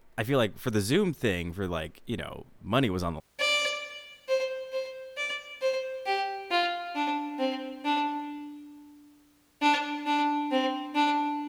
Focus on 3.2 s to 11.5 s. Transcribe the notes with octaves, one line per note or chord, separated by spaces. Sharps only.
D5
C5
C5
D5
C5
G4
F4
D4
C4
D4
D4
D4
C4
D4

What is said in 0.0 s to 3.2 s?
I feel like for the Zoom thing, for like you know, money was on the